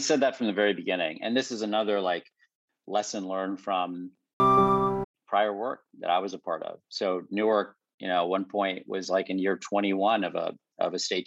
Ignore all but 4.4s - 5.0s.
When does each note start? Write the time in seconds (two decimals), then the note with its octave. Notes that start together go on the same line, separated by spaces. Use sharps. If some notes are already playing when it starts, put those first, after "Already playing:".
Already playing: C3 G3 D6
4.57 G3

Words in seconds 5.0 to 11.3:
prior work that I was a part of. So Newark, you know, one point was like in year 21 of a of a state